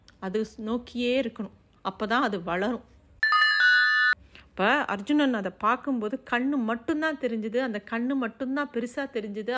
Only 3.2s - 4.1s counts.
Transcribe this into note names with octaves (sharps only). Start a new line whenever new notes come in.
A6
D#6
A6
G#6
F#6